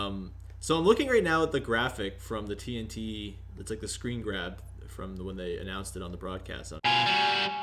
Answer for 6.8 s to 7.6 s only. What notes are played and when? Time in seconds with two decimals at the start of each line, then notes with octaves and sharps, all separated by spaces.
6.85 B2 F4 G#5
7.06 G3 F#4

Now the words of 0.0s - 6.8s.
Um, so I'm looking right now at the graphic from the TNT. It's like the screen grab from the, when they announced it on the broadcast on